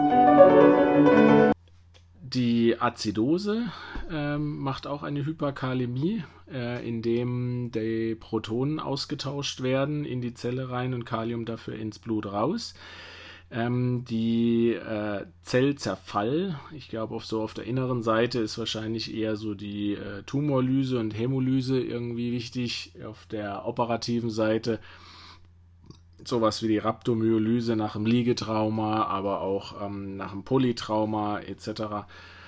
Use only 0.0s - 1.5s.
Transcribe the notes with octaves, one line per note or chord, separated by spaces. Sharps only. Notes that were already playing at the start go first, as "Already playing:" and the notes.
Already playing: D3 F#5
B3 F#5
D3 D5
C#5
F#3
A4
D3 B4
C#4
D3
B4
A3
B4
D3 A4